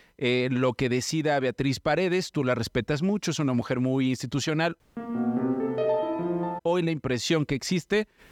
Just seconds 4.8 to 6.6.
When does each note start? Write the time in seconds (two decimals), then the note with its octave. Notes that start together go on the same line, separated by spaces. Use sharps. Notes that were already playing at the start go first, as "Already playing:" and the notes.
4.97 A#3
5.15 B2
5.37 C3
5.60 A4
5.78 D#5
5.89 A5
6.03 E4
6.19 F3
6.43 A5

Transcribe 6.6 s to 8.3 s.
Hoy la impresión que existe